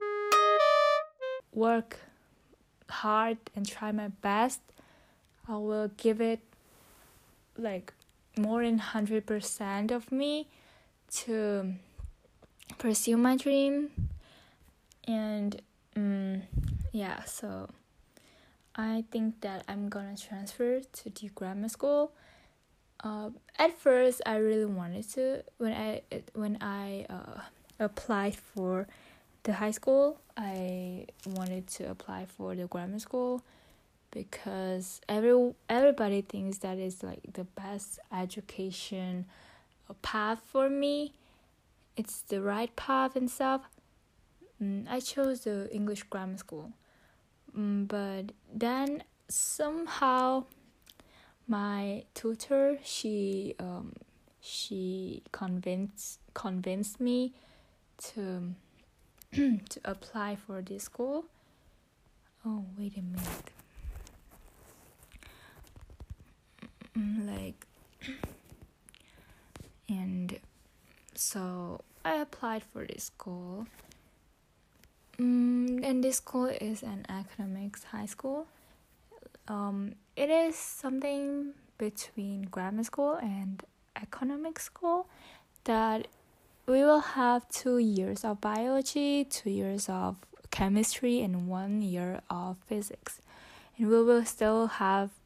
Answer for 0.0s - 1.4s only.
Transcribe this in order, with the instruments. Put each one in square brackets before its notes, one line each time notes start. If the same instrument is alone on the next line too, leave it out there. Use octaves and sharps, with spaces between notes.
[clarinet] G#4
[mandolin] D#5
[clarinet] D5
C5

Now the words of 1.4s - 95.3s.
work hard and try my best. I will give it like more than 100% of me to pursue my dream. And um, yeah so i think that i'm gonna transfer to the grammar school. Uh, at first i really wanted to when i when i uh, applied for the high school i wanted to apply for the grammar school because every everybody thinks that is like the best education path for me it's the right path and stuff Mm, I chose the English grammar school, mm, but then somehow my tutor she um, she convinced convinced me to to apply for this school. Oh wait a minute. Mm, like and so I applied for this school Mm, and this school is an academics high school. Um, it is something between grammar school and economic school that we will have two years of biology, two years of chemistry, and one year of physics. And we will still have,